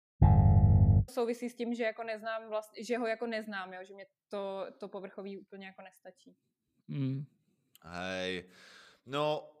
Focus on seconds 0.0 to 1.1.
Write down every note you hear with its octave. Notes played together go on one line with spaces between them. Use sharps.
G1 E2 A2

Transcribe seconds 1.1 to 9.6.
souvisí s tím, že jako neznám vlastně, že ho jako neznám, jo, že mě to, to povrchový úplně jako nestačí. Mm. Hej. No,